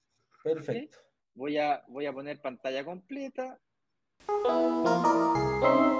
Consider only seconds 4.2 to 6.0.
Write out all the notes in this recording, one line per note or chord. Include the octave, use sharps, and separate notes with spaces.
G#4
B3 E4
F3 A#3 F4 A#4
E4 A#4 D5 D#5
C2 G#4 C7
C4 C#4 D#4 E5 C6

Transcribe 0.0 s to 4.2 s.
Perfecto. Voy, a, voy a poner pantalla completa.